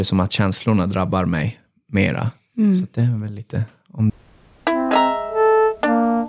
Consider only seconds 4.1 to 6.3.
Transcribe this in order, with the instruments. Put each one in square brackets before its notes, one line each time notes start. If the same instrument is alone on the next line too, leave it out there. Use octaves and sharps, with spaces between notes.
[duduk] C4 [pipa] E4
[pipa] G#3 E5 A#5
[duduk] A4
[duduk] A#3 [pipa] D4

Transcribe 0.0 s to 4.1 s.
det som att känslorna drabbar mig mera. Mm. Så det är väl lite om